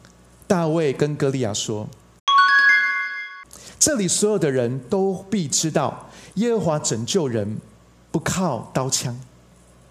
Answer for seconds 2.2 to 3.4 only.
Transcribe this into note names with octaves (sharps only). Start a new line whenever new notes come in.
C#6
F#6
G#6
G#6
C7